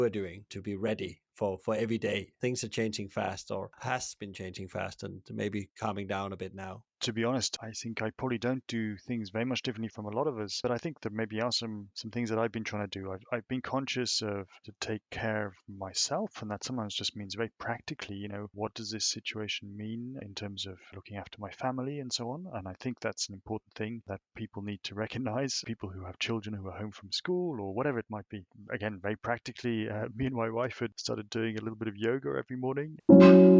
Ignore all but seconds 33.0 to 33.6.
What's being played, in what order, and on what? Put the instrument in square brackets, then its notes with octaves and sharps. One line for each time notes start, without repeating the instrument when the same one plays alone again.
[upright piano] F#3 C#4 E4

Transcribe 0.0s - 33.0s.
are doing to be ready for for every day? Things are changing fast or has been changing fast and maybe calming down a bit now to be honest, I think I probably don't do things very much differently from a lot of us. But I think there maybe are some some things that I've been trying to do. I've, I've been conscious of to take care of myself, and that sometimes just means very practically, you know, what does this situation mean in terms of looking after my family and so on. And I think that's an important thing that people need to recognize. People who have children who are home from school or whatever it might be. Again, very practically, uh, me and my wife had started doing a little bit of yoga every morning,